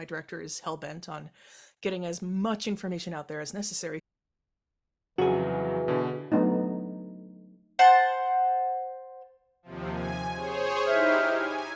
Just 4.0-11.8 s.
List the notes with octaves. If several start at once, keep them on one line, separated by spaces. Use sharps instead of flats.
F2 C#3 E3 F#3 F#4 G#4
B2 D3
F#3 A3 B3 D4 D#4
C5 F#5 A5
D#2 C3 F3
G#5
G#4 C5 C#5
D#4 E4 G4 C5 E5 F6
G#5